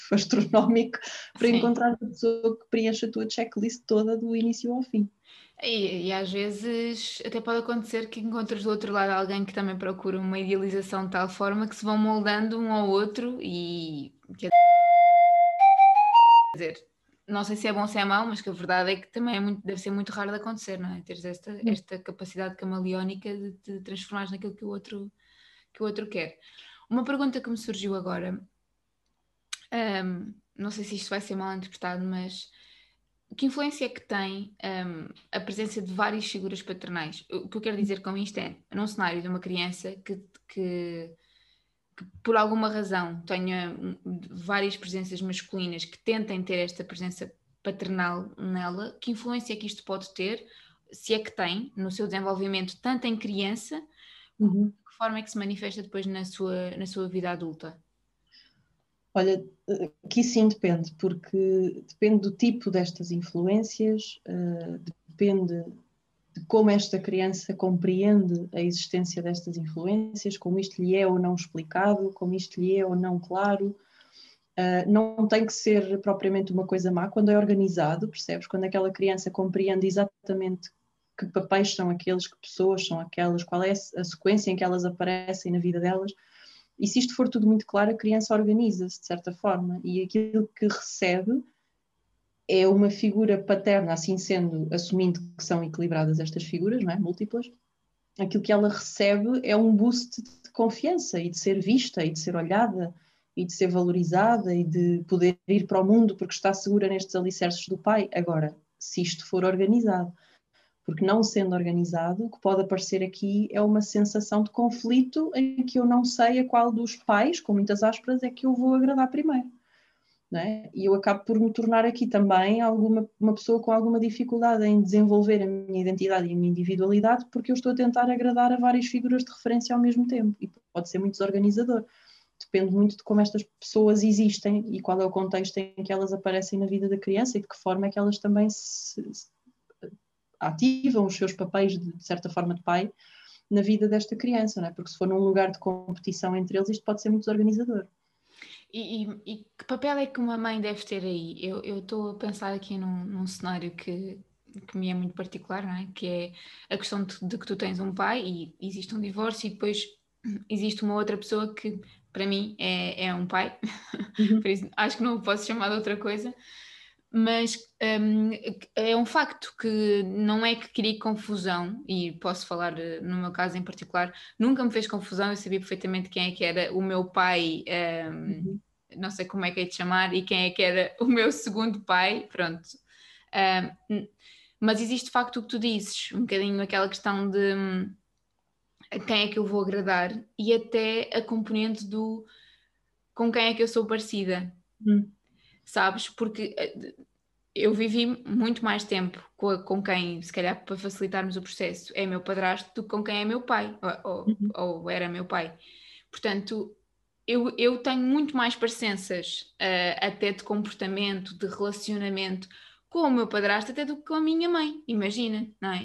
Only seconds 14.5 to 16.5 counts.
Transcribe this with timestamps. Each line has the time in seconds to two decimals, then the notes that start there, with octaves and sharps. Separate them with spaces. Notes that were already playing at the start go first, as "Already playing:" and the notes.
14.51 F5
15.60 G5
15.77 G5
15.95 G#5
16.13 A#5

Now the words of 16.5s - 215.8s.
dizer, não sei se é bom ou se é mau, mas que a verdade é que também é muito, deve ser muito raro de acontecer, não é? Teres esta, esta capacidade camaleónica de te transformar naquilo que o outro que o outro quer. Uma pergunta que me surgiu agora, um, não sei se isto vai ser mal interpretado, mas que influência é que tem um, a presença de várias figuras paternais? O que eu quero dizer com isto é, num cenário de uma criança que, que, que, por alguma razão tenha várias presenças masculinas que tentem ter esta presença paternal nela, que influência é que isto pode ter, se é que tem, no seu desenvolvimento, tanto em criança, uhum. de que forma é que se manifesta depois na sua, na sua vida adulta? Olha, aqui sim depende, porque depende do tipo destas influências, uh, depende de como esta criança compreende a existência destas influências, como isto lhe é ou não explicado, como isto lhe é ou não claro. Uh, não tem que ser propriamente uma coisa má quando é organizado, percebes? Quando aquela criança compreende exatamente que papéis são aqueles, que pessoas são aquelas, qual é a sequência em que elas aparecem na vida delas e se isto for tudo muito claro, a criança organiza-se de certa forma e aquilo que recebe é uma figura paterna, assim sendo, assumindo que são equilibradas estas figuras, não é? múltiplas, aquilo que ela recebe é um boost de confiança e de ser vista e de ser olhada e de ser valorizada e de poder ir para o mundo porque está segura nestes alicerces do pai. Agora, se isto for organizado porque não sendo organizado, o que pode aparecer aqui é uma sensação de conflito em que eu não sei a qual dos pais, com muitas aspas, é que eu vou agradar primeiro. É? E eu acabo por me tornar aqui também alguma, uma pessoa com alguma dificuldade em desenvolver a minha identidade e a minha individualidade, porque eu estou a tentar agradar a várias figuras de referência ao mesmo tempo, e pode ser muito desorganizador. Depende muito de como estas pessoas existem e qual é o contexto em que elas aparecem na vida da criança e de que forma é que elas também se, ativam os seus papéis de, de certa forma de pai na vida desta criança, não é? porque se for num lugar de competição entre eles, isto pode ser muito desorganizador. E, e, e que papel é que uma mãe deve ter aí? Eu estou a pensar aqui num, num, cenário que, que me é muito particular, não é? que é a questão de, de, que tu tens um pai e existe um divórcio e depois existe uma outra pessoa que para mim é, é um pai, uhum. por isso acho que não o posso chamar de outra coisa, mas um, é um facto que não é que crie confusão, e posso falar eh, no meu caso em particular, nunca me fez confusão, eu sabia perfeitamente quem é que era o meu pai, um, uhum. não sei como é que é de chamar, e quem é que era o meu segundo pai, pronto. Um, mas existe de facto o que tu dizes, um bocadinho aquela questão de hum, quem é que eu vou agradar e até a componente do com quem é que eu sou parecida. Uhum sabes? Porque eh, eu vivi muito mais tempo com, com quem, se calhar para facilitarmos o processo, é meu padrasto do que com quem é meu pai, ou, uhum. ou era meu pai. Portanto, eu, eu tenho muito mais parecenças, uh, até de comportamento, de relacionamento, com o meu padrasto até do que com a minha mãe, imagina, não é?